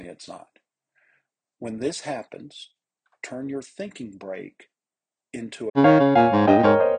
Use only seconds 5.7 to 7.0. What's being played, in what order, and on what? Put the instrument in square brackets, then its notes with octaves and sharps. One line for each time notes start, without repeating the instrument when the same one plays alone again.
[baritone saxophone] C#3
[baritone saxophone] D#3 [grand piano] C#5 F5
[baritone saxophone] C#3
[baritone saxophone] A#2 [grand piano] F5 G#5
[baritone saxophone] G#2
[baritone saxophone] G2 [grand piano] D#5 G5
[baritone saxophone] A#2
[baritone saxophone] G#2 [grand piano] A#4 C#5
[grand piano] C5 D#5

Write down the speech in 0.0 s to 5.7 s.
me, it's not. When this happens, turn your thinking break into